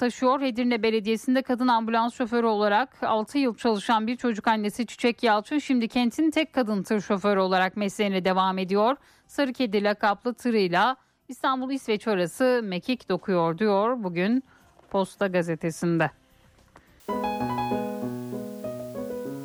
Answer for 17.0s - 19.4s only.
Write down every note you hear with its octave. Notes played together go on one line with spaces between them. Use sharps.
G#3 B3 B5
G#5
B2 G#5
B5
G#5
G#3 B3
B2
G#3 B3
B2 D#5
D#5
G#3 B3 C#5
B4
C#3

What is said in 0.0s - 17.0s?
taşıyor. Edirne Belediyesi'nde kadın ambulans şoförü olarak 6 yıl çalışan bir çocuk annesi Çiçek Yalçın şimdi kentin tek kadın tır şoförü olarak mesleğine devam ediyor. Sarı Kedi lakaplı tırıyla İstanbul İsveç arası mekik dokuyor diyor bugün Posta gazetesinde.